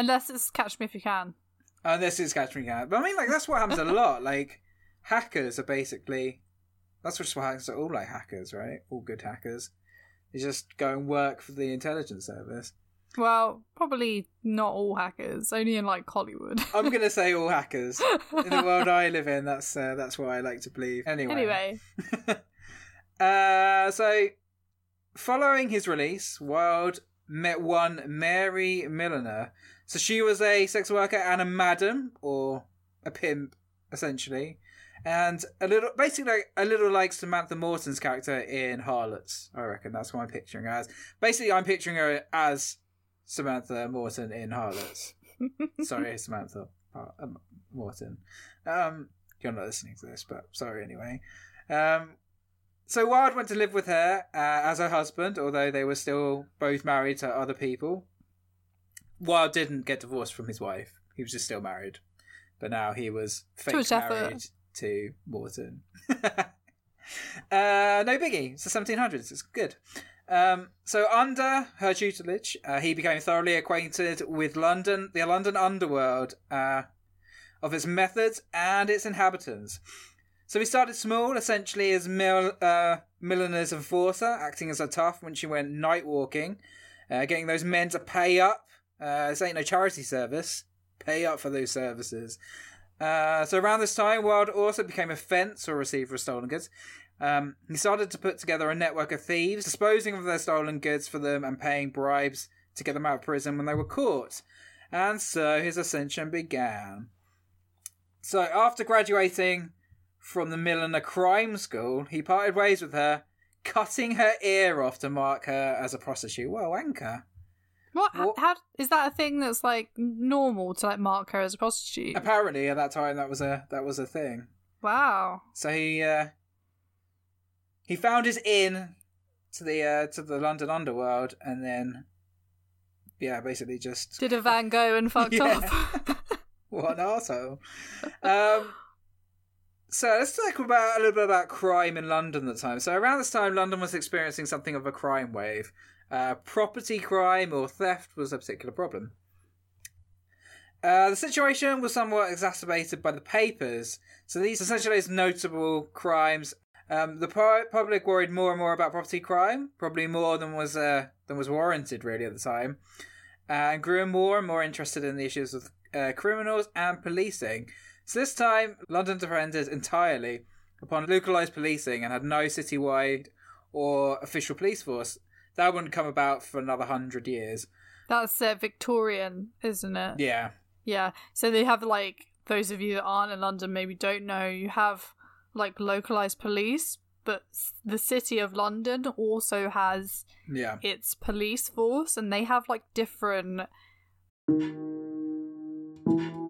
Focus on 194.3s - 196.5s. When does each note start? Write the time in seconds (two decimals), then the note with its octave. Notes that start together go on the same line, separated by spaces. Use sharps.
194.48 D#3
196.06 E3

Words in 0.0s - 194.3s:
Unless it's Catch Me If You Can. Uh, this is catch me out. But I mean, like that's what happens a lot. Like hackers are basically that's just what hackers are all like hackers, right? All good hackers. They just go and work for the intelligence service. Well, probably not all hackers, only in like Hollywood. I'm gonna say all hackers in the world I live in. That's uh, that's what I like to believe. Anyway, anyway, uh, so following his release, Wilde met one Mary Milliner. So she was a sex worker and a madam or a pimp, essentially, and a little, basically, like, a little like Samantha Morton's character in Harlots. I reckon that's what I'm picturing her as. Basically, I'm picturing her as Samantha Morton in Harlots. sorry, Samantha uh, um, Morton. Um, you're not listening to this, but sorry anyway. Um, so Wilde went to live with her uh, as her husband, although they were still both married to other people. Wilde didn't get divorced from his wife; he was just still married. But now he was fake his effort. To Morton. uh, no biggie. It's the 1700s. It's good. Um, so under her tutelage, uh, he became thoroughly acquainted with London, the London underworld, uh, of its methods and its inhabitants. So he started small, essentially as Mil- uh, Milliner's enforcer, acting as a tough when she went night walking, uh, getting those men to pay up. Uh, this ain't no charity service. Pay up for those services. Uh, so around this time, Wilde also became a fence or receiver of stolen goods. Um, he started to put together a network of thieves, disposing of their stolen goods for them and paying bribes to get them out of prison when they were caught. And so his ascension began. So after graduating from the Milliner Crime School, he parted ways with her, cutting her ear off to mark her as a prostitute. Well, anchor. What? What- How is that a thing that's like normal to like mark her as a prostitute? Apparently, at that time, that was a that was a thing. Wow. So he uh, he found his in to the uh, to the London underworld, and then yeah, basically just Did a Van Gogh and fucked Yeah. off. what an arsehole. um, so let's talk about a little bit about crime in London at the time. So around this time, London was experiencing something of a crime wave. Uh, property crime or theft was a particular problem. Uh, the situation was somewhat exacerbated by the papers. So these essentially is notable crimes. Um, the pu- public worried more and more about property crime, probably more than was uh, than was warranted really at the time, and grew more and more interested in the issues of uh, criminals and policing. So this time, London depended entirely upon localised policing and had no citywide or official police force. That wouldn't come about for another hundred years. That's uh, Victorian, isn't it? Yeah, Yeah. So they have like those of you that aren't in London maybe don't know. You have like localized police, but the city of London also has yeah, its police force, and they have like different,